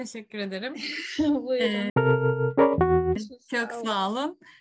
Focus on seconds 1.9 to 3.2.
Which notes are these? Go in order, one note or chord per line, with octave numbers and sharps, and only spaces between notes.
C3 A4 A#4 F6
C#4 G#4 A#4 C#5 D5 B5
E2 F#4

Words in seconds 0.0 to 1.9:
teşekkür ederim. Buyurun.